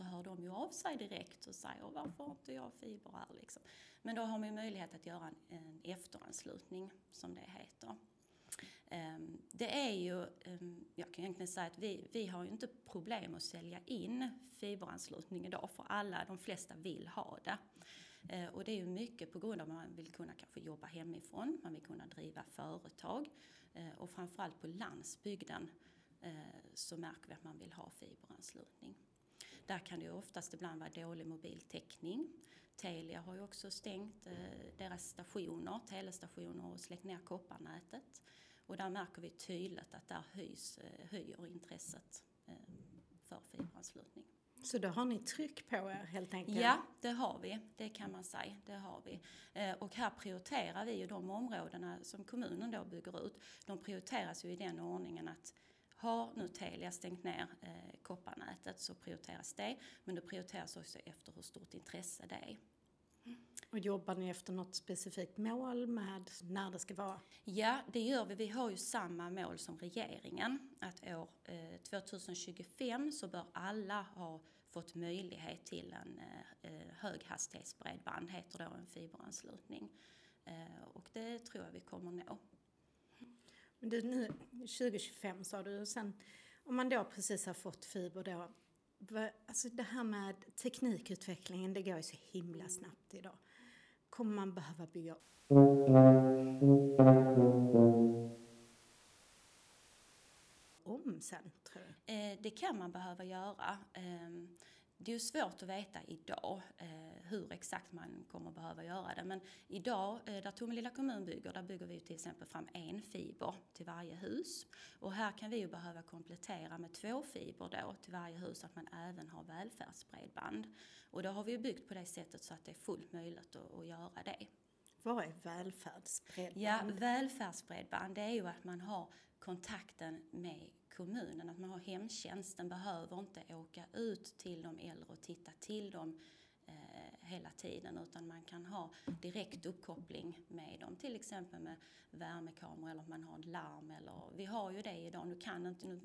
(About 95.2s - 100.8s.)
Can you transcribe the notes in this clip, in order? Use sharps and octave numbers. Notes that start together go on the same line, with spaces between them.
C#3
C3
C#3
C3
B2
A#2